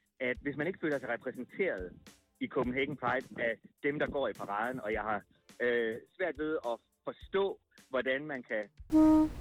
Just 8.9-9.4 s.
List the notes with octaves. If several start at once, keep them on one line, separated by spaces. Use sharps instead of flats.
D#4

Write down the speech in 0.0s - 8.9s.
at hvis man ikke føler sig repræsenteret i Copenhagen Pride af dem, der går i paraden, og jeg har øh, svært ved at forstå, hvordan man kan